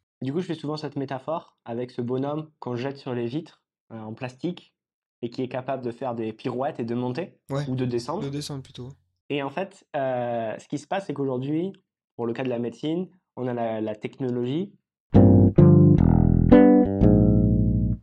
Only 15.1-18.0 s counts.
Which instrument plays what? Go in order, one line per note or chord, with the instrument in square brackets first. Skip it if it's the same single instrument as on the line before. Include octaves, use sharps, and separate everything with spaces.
[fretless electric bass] A1 G2 A#2 C4
G2 D3 F3
E1
G3 B3 D4
G2
A#1 G#2